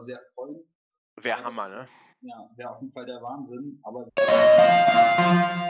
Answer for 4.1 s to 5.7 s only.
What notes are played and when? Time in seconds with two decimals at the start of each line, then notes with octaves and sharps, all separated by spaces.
4.18 C#5
4.28 A#2 D#5
4.58 F3 F5
4.88 A#2 F5
5.18 F3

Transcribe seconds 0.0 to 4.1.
sehr freuen. Wäre Hammer, ne? Ja, wäre auf jeden Fall der Wahnsinn. Aber